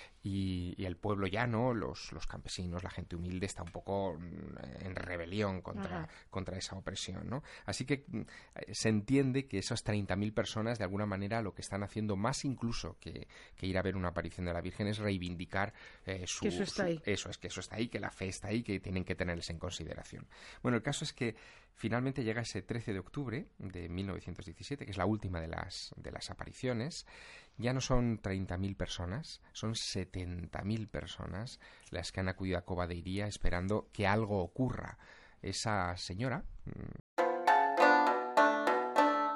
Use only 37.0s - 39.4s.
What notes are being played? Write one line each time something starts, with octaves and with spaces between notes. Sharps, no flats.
F3 B3
C#3 F#5 A5
F3 B3 D4
B2
A3 D4
B2
A3 D4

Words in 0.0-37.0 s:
y, el pueblo llano, los, los campesinos, la gente humilde está un poco mm, en rebelión contra, contra esa opresión. ¿no? Así que mm, se entiende que esas 30.000 personas, de alguna manera, lo que están haciendo más incluso que, ir a ver una aparición de la Virgen es reivindicar eh, su, eso está ahí. Eso es, que eso está ahí, que la fe está ahí, que tienen que tenerles en consideración. Bueno, el caso es que finalmente llega ese 13 de octubre de 1917, que es la última de las, de las apariciones. Ya no son 30.000 personas, son 70.000 personas las que han acudido a Cova de Iría esperando que algo ocurra esa señora, mm,